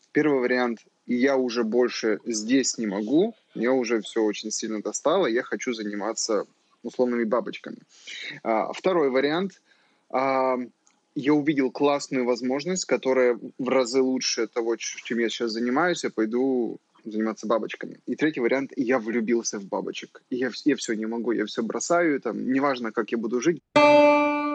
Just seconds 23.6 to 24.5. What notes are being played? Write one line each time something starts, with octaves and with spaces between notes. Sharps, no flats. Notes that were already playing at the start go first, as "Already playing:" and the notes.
D4